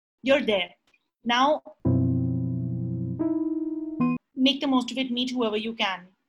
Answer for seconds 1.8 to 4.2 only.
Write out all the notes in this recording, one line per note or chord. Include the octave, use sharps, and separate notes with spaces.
F#2 B2 F3 F#3 C4 E4
D#4 E4
E3 B3 C6 D#7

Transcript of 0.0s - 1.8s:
You're there. Now